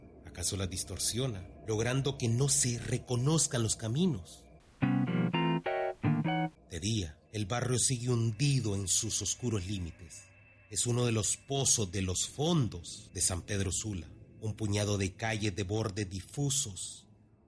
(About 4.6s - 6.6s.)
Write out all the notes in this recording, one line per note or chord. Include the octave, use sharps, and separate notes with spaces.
C3 G3 B3 C#4
B2 D#3 F3 G3 A#3
E3 A3 C4 F4 A#5
F#4 A#4 C#5 D#5 E5 G5
A2 D3 D#3 G3 A#3
E3 D#4 C#5 F#5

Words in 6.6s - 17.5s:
De día, el barrio sigue hundido en sus oscuros límites. Es uno de los pozos de los fondos de San Pedro Sula, un puñado de calles de bordes difusos.